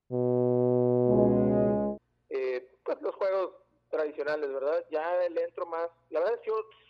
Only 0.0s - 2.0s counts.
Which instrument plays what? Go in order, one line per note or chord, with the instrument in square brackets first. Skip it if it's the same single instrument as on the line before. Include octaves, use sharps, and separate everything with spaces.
[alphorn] B2
[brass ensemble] C#2 G#3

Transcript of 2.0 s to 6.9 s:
eh, pues los juegos tradicionales, ¿verdad? Ya le entro más, la verdad es que yo